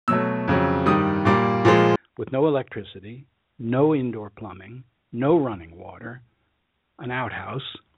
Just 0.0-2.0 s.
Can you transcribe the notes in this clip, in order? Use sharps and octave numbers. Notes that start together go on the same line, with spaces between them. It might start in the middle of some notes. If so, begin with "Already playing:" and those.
B2 F#3 A3 E6
F2 C#3 F#3
G2 D#3 G3 D#6
A#2 G3 A#3 D6
A#2 F3 G#3